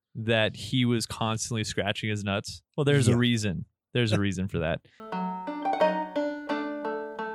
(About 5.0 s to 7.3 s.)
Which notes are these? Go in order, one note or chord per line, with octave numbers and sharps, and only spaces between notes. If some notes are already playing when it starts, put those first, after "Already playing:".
Already playing: A3
F#3
D4
G5
F#5
F#3 D#4 D#5
D4
A3 D4 D5
A3
A3